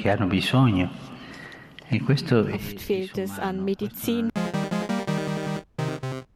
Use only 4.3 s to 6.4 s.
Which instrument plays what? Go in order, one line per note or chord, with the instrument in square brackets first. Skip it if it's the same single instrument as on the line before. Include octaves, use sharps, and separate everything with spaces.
[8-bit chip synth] F3 G#3
D#3 G3
F3 G#3
G3 A#3
D#3 G3
C3 D#3
C3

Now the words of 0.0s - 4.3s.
che hanno bisogno. Oft fehlt es an Medizin